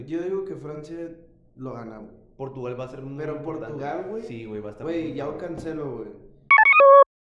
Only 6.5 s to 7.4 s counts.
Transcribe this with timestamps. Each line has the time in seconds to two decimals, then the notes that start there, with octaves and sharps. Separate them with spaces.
6.51 C#6
6.58 A5
6.65 C#6
6.73 D#6
6.80 C#5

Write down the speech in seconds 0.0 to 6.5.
Yo digo que Francia lo gana, güey. Portugal va a ser muy Pero importante. Portugal, güey. Sí, güey, va a estar Güey, ya lo cancelo, güey.